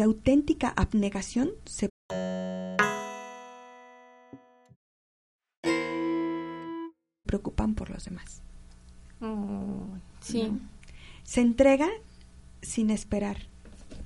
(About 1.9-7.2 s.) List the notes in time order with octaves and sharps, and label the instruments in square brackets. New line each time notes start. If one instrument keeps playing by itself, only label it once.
[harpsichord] F#2
[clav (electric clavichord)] G#3 [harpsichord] B3 E5
[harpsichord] E2 A#4 C5 [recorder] E4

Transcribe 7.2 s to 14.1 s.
preocupan por los demás. Oh, sí. ¿no? Se entrega sin esperar,